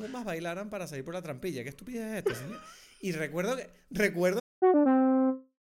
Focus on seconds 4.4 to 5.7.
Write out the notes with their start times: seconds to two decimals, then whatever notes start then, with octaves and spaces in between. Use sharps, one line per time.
4.62 F#4
4.74 D4
4.86 C4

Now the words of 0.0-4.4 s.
Gumbas bailaran para salir por la trampilla. ¿Qué estupidez es esto, señor? Y recuerdo, que, recuerdo